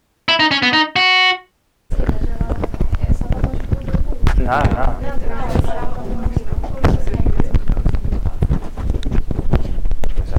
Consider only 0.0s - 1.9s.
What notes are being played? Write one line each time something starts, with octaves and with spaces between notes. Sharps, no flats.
E4
D#4
C#4
B3
D#4
F#4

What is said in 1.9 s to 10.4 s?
não. Já